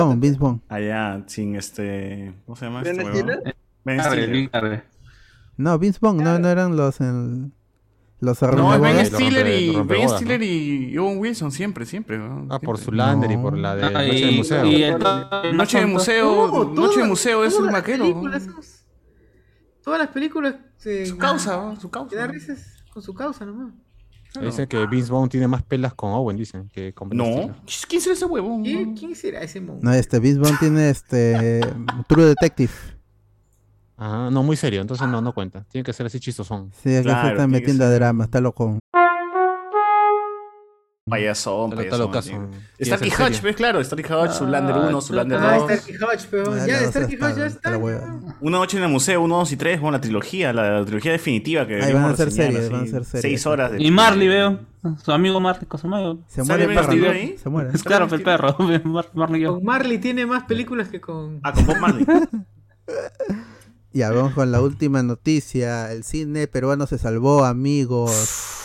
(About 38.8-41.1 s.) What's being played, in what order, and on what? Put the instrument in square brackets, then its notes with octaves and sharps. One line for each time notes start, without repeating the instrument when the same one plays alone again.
[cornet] F4
F#4
G#4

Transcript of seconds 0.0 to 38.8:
Vaughn, Vince Vaughn. Allá, sin este. ¿Cómo se llama ¿Ben este? Ben Carre, Stiller. No, Vince Vaughn, no, no eran los en, los No. Ben Stiller y Ben Stiller y Owen Wilson siempre, siempre. Ah, por. Zulander y No. por la de Ah, Noche y- del Museo. y el- Noche de museo, No, Noche de todas- museo es un esos- Todas las películas. eh, Su causa, ¿no? su Que da causa. risas con su causa nomás. Dicen que Vince Vaughn tiene más pelas con Owen, dicen, que con Ben No, Stiller. ¿quién será ese huevón? ¿Quién, quién será ese monstruo? No, este Vince Vaughn tiene este True Detective. Ajá, no, muy serio, entonces no, no cuenta. Tiene que ser así chistosón. Sí, acá Claro, se está que metiendo a drama, está loco.